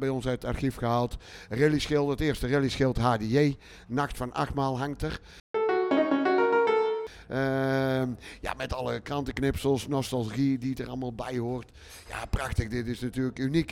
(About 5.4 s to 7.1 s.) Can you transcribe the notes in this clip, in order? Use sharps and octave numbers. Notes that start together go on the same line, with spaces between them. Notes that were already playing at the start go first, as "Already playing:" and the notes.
A4
F#4
C#4
D#4
C#4
F#4
A#4
A#4
A4